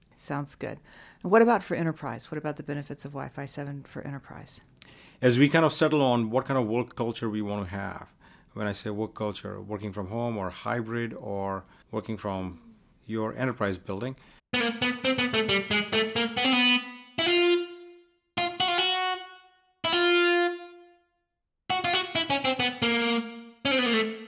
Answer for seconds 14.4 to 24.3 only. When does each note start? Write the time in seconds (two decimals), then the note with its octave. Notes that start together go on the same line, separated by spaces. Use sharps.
14.54 B3
14.60 A#3
14.82 B3
15.05 C4
15.19 B3
15.34 A3
15.49 G3
15.71 G#3
15.93 A3
16.16 A#3
16.37 B3
16.45 C4
16.53 B3
17.19 E4
17.26 F4
18.38 F4
18.60 F#4
18.68 F4
18.78 F#4
19.85 E4
19.93 F4
21.70 F#4
21.85 F4
21.93 F#4
22.15 E4
22.30 C#4
22.45 C4
22.60 B3
22.82 A#3
23.65 C#4
23.71 C4
23.78 B3
23.86 A#3
23.93 A3